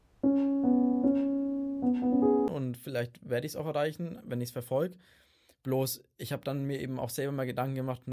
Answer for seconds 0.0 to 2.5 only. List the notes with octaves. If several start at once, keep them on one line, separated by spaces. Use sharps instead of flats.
C#4
B3
C#4
B3
B3
C#4
G#4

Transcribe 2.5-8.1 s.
und vielleicht werde ich es auch erreichen, wenn ich es verfolge. Bloß, ich habe dann mir eben auch selber mal Gedanken gemacht und